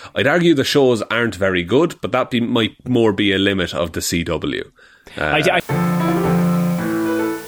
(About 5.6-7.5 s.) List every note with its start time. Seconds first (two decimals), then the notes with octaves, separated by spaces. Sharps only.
5.69 F2 D3 F3 A4
6.00 E4
6.08 F4
6.16 G4
6.23 F2 D3 F3 A4
6.78 A2 E3
7.06 B4
7.19 A4